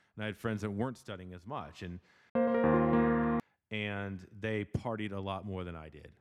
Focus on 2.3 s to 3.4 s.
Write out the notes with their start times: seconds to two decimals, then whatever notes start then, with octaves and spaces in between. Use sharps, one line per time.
2.35 A#3 C5
2.47 C5
2.54 A#4
2.64 D#2
2.74 F4
2.93 A#3